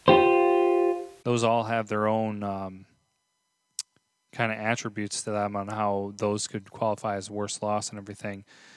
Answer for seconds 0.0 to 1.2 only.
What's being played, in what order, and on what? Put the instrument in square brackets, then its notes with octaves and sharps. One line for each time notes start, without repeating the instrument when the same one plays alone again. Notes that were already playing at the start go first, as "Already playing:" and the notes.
[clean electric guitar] F4 G4 C5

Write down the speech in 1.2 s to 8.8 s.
those all have their own um, kind of attributes to them on how those could qualify as worst loss and everything.